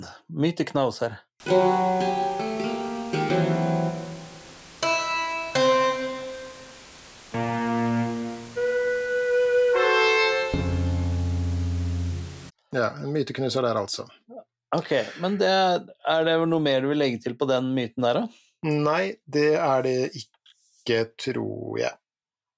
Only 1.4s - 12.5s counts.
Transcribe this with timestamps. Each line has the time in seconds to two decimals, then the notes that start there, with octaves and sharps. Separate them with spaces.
1.46 F#3 G4 B4
2.00 G4 G#5
2.39 A3
2.60 A#3 G4
3.13 D#3 G#3 G4
3.30 E3 F#3 C4
4.83 E4
5.55 C4
7.34 A#2 A#3
8.57 B4
9.74 F#4 A4 C5
10.54 F2 C#3